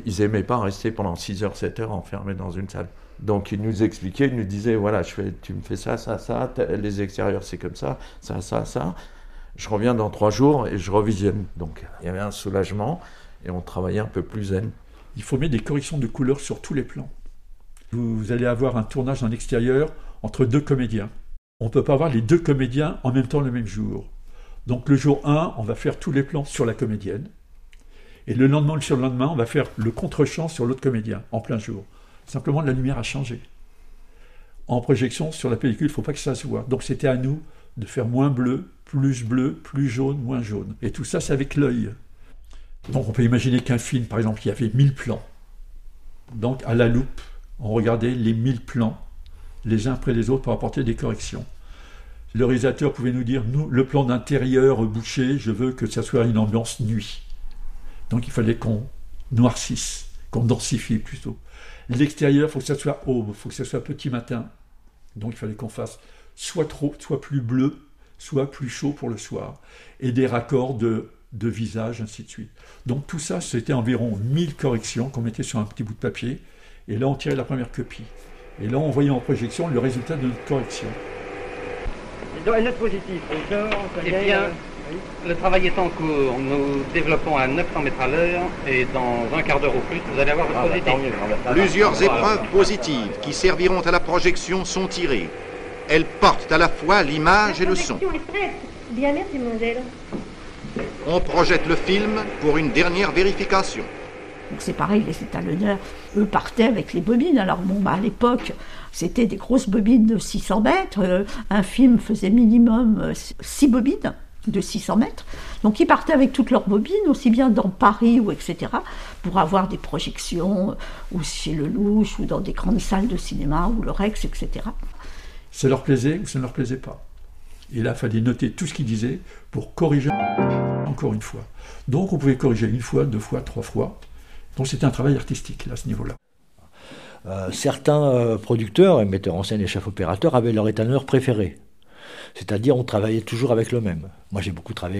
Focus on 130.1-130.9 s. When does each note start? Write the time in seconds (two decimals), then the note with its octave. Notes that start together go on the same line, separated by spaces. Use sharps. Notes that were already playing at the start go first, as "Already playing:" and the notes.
Already playing: G#2 G3 A#3 G5 G#5
130.19 F5
130.38 F2 C3 G3 A#3